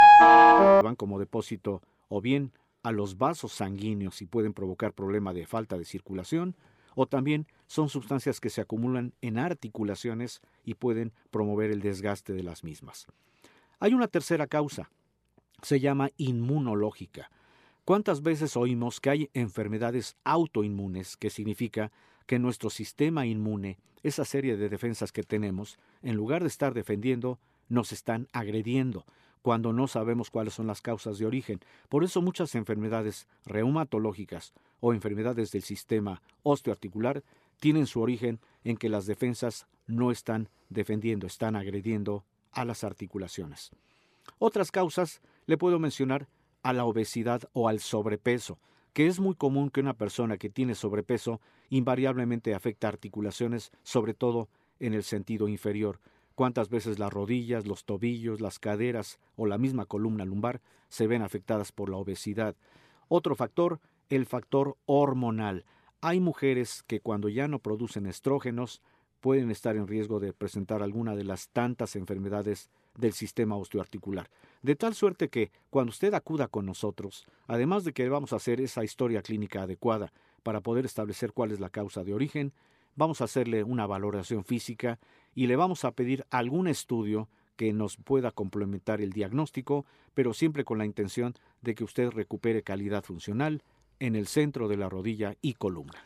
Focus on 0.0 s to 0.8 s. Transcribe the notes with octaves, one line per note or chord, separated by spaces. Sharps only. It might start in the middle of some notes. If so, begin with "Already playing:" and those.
Already playing: G#5
A#3 E4
G3